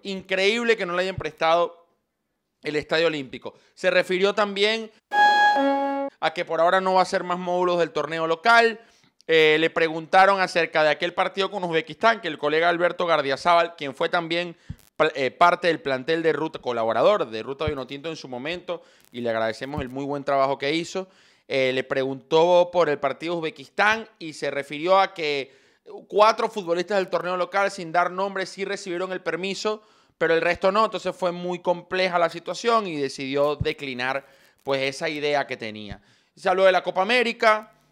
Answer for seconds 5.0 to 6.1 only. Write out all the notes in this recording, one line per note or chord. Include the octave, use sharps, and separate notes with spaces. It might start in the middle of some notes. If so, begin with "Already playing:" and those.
G#5
C#4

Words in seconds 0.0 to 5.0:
Increíble que no le hayan prestado el Estadio Olímpico. Se refirió también